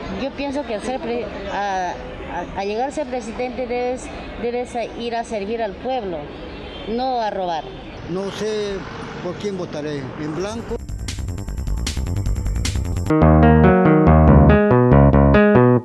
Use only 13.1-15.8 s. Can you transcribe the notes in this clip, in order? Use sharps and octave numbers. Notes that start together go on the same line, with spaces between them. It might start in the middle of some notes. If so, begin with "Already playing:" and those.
Already playing: D#3
D#2
A#3
F#3
D#3
D#2
C#2
G#3
B2
C#2
C#2
G#3
B2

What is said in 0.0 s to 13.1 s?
yo pienso que a, llegar a ser presidente debes, debes ir a servir al pueblo, no a robar. No sé por quién votaré, en blanco.